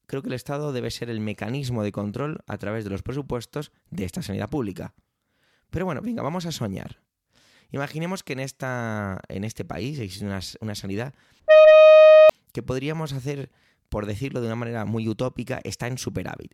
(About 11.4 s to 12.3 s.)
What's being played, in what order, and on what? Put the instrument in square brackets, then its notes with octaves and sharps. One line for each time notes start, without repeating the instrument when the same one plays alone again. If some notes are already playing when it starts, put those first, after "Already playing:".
[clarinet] D#5
D#5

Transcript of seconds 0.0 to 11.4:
Creo que el Estado debe ser el mecanismo de control a través de los presupuestos de esta sanidad pública. Pero bueno, venga, vamos a soñar. Imaginemos que en, esta, en este país existe una, una sanidad